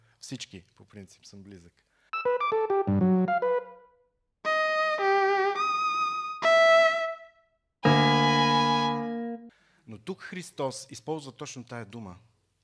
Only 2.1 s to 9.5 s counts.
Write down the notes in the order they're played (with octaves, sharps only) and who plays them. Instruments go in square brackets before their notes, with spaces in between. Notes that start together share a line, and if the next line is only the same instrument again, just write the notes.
[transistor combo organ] E6
B4
D6
A4
G4
G2
F#3
F5
B4
[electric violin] D#5
G4
D#6
E5
[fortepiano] D2 [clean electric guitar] A#3 [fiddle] G#5 [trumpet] B5